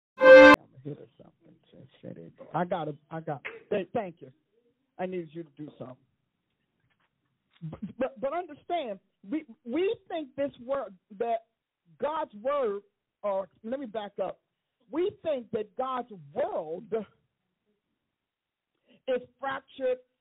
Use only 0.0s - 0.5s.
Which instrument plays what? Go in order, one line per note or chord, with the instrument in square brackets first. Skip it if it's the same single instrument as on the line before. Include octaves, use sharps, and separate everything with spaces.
[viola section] D4 C5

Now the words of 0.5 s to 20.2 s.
I'm a hit or something. Just said it. I got it. I got. Thank you. I need you to do something. But, but understand, we we think this word that God's word, or let me back up. We think that God's world is fractured